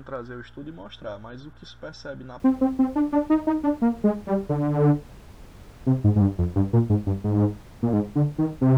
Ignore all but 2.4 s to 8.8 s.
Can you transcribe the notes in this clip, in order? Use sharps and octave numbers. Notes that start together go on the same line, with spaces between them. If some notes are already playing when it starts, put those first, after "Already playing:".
C4
C4
C4
D4
D4
D#4
D#4
D4
A#3
G#3
G3
D3
C3
G#2
G#2
G2
F2
G2
A#2
G#2
G2
G#2
A#2
G#2
D3
D#3
C3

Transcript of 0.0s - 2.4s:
trazer o estudo e mostrar. Mas o que se percebe na